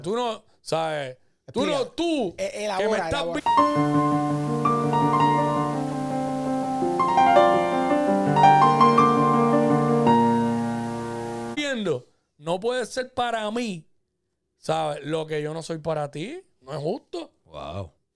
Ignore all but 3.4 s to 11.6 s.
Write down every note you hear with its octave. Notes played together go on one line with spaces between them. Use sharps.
A#5
D4 C6
D3
D3
D3
D3
A#3
A#3 D6
D3
A#5
D3
C6
D3 A#5
D4
D3
C4
C4
C4
C4
C4
C4
F3
F3 C6
A#5
C4 G5
F5
F3 D5
F3
C4
D4
G3
D3
A#5
D4 G5
A#3 C6
A#3 C6
D3 D6
D3
A#3
D4
D3
A#3
A#2 A#5